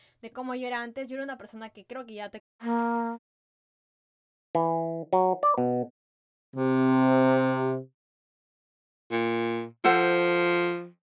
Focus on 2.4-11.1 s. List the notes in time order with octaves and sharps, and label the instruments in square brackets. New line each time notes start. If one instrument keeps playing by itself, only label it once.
[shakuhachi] A#3
[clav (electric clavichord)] E3
F#3
D5
B2
[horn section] C3
[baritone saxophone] A#2
[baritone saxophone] F3 [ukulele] A4 C5 F#5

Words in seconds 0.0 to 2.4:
de cómo yo era antes, yo era una persona que creo que ya te he